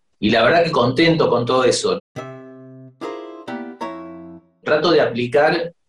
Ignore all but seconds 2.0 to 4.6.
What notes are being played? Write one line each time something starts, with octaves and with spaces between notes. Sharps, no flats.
C3 E5
D4 E4 F4 G#4 A#4 C5
A#3 B3 E4 G4 D5
F2 E4 C#5 A#5